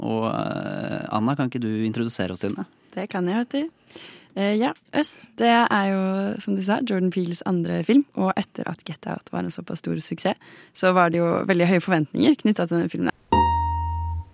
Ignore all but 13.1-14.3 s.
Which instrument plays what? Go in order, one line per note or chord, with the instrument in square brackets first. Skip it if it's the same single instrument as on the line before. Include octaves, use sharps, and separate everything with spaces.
[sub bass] E2 [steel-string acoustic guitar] A#5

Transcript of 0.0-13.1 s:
Og eh, Anna, kan ikke du introdusere oss til den? Det kan jeg, vet du. Eh, ja, Us det er jo, som du sa, Jordan Peels andre film. Og etter at Get Out var en såpass stor suksess, så var det jo veldig høye forventninger knytta til denne filmen.